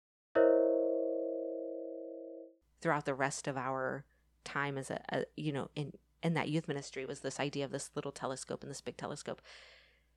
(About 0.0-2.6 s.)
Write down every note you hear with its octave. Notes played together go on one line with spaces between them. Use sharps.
E4 A#4 C5 C#5 D#5 E5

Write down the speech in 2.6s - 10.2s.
throughout the rest of our time as a, a you know, in, in that youth ministry was this idea of this little telescope and this big telescope.